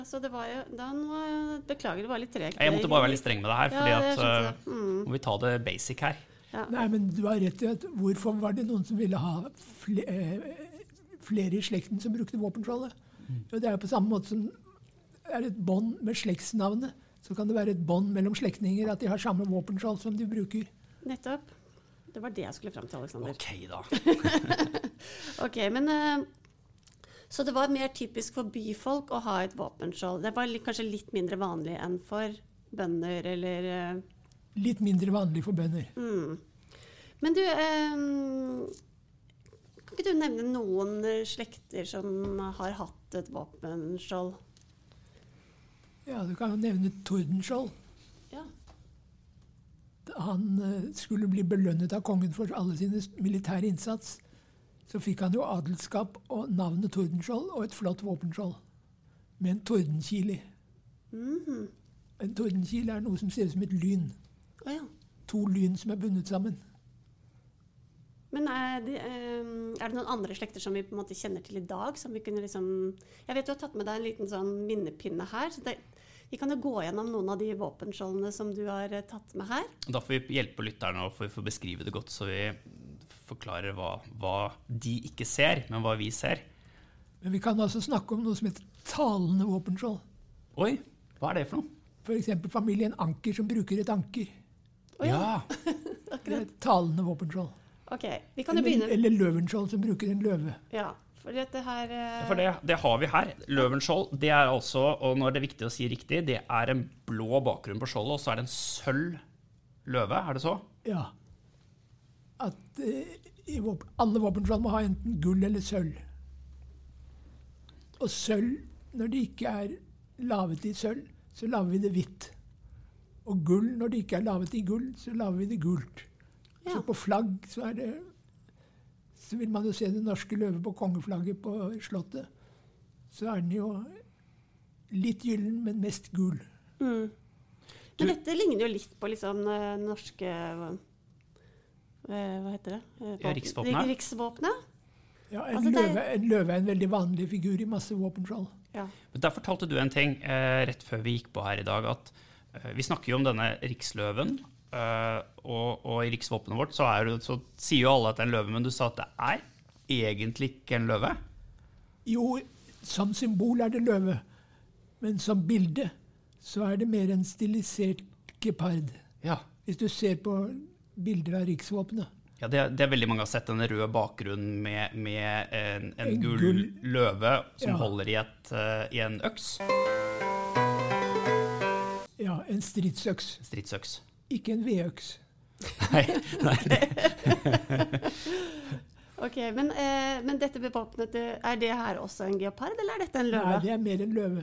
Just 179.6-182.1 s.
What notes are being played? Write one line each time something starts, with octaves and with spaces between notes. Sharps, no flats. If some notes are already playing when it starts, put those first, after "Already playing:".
Already playing: G3
C5
A2
G3
B2 B4
C5
G3
B4
A4
B2 B4
G3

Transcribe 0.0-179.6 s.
Så det var jo da nå, Beklager, det var litt tregt. Jeg måtte bare være litt streng med det her, Ja, fordi at det. Mm. må vi ta det basic her. Ja. Nei, men du har rett i at hvorfor var det noen som ville ha fle eh, flere i slekten som brukte våpenskjoldet? Jo, det er jo på samme måte som det er et bånd med slektsnavnet. Så kan det være et bånd mellom slektninger at de har samme våpenskjold som de bruker. Nettopp. Det var det jeg skulle fram til, Aleksander. Ok, da. Ok, men eh, Så det var mer typisk for byfolk å ha et våpenskjold. Det var kanskje litt mindre vanlig enn for bønder eller eh, Litt mindre vanlig for bønder. mm. Men du eh, Kan ikke du nevne noen slekter som har hatt et våpenskjold? Ja, Du kan jo nevne Tordenskjold. Ja. han eh, skulle bli belønnet av kongen for alle sine militære innsats, så fikk han jo adelskap og navnet Tordenskjold og et flott våpenskjold med en tordenkile. Mhm. En tordenkile er noe som ser ut som et lyn. Å ja. To lyn som er bundet sammen. Men er det, eh, er det noen andre slekter som vi på en måte kjenner til i dag? som Vi kunne liksom... Jeg vet du har tatt med deg en liten sånn minnepinne her. så det, Vi kan jo gå gjennom noen av de våpenskjoldene som du har eh, tatt med her. Da får vi hjelpe lytterne og får beskrive det godt, så vi forklarer hva, hva de ikke ser, men hva vi ser. Men vi kan altså snakke om noe som heter talende våpenskjold. Oi, hva er det for noe? F.eks. familien Anker som bruker et anker. Å ja, Ja, Det er talende våpenskjold. ok. Vi kan jo Eller, begynne. eller løvenskjold som bruker en løve. Ja, for dette her eh, for det, det har vi her. Løvenskjold, det er altså, og når det er viktig å si riktig, det er en blå bakgrunn på skjoldet, og så er det en sølv løve, er det så? Ja. At uh, i våpen, alle våpenskjold må ha enten gull eller sølv. Og sølv, når det ikke er laget i sølv, så lager vi det hvitt. Og gull, når det ikke er laget i gull, så lager vi det gult. Ja. Så på flagg så er det Så vil man jo se det norske løvet på kongeflagget på Slottet. Så er den jo litt gyllen, men mest gul. mm. Du- Men dette ligner jo litt på liksom eh, norske eh, Hva heter det? Eh, Ja, riksvåpenet. Riksvåpenet. Ja, en, Altså, løve, en løve er en veldig vanlig figur i masse våpenskjold. Ja. Der fortalte du en ting eh, rett før vi gikk på her i dag, at vi snakker jo om denne riksløven. eh, og, og i riksvåpenet vårt så, er så sier jo alle at det er en løve, men du sa at det er egentlig ikke en løve? Jo, som symbol er det løve, men som bilde så er det mer en stilisert gepard. Ja. Hvis du ser på bilder av riksvåpenet. Ja, det, det er veldig mange har sett den røde bakgrunnen med, med en, en En gul gul, løve som Ja. holder i, et, eh, i en øks.